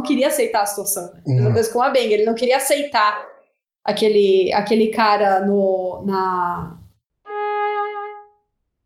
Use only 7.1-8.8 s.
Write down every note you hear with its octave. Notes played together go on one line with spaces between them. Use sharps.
G#4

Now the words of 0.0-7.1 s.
queria aceitar a situação. Né? Uhum. Mesma coisa com a Bang, ele não queria aceitar aquele, aquele cara no, na,